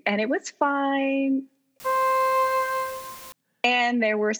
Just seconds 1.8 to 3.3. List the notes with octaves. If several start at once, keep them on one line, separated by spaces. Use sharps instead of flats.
C5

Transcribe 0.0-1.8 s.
and it was fine